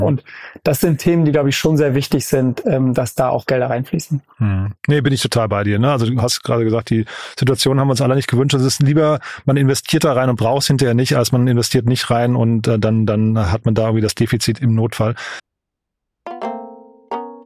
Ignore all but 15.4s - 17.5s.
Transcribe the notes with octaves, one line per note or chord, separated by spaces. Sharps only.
B3 F4
A3 A#3 C4
B3 C#4 A#4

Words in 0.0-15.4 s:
Und das sind Themen, die, glaube ich, schon sehr wichtig sind, ähm, dass da auch Gelder reinfließen. Mhm. Nee, bin ich total bei dir. Ne? Also du hast gerade gesagt, die Situation haben wir uns alle nicht gewünscht. Es ist lieber, man investiert da rein und braucht es hinterher nicht, als man investiert nicht rein und äh, dann, dann hat man da irgendwie das Defizit im Notfall.